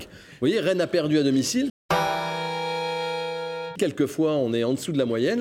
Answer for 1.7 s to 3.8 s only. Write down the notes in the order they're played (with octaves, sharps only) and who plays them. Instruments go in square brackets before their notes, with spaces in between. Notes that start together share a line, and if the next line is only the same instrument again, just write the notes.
[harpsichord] E3 [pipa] G3 [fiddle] A#4 G#5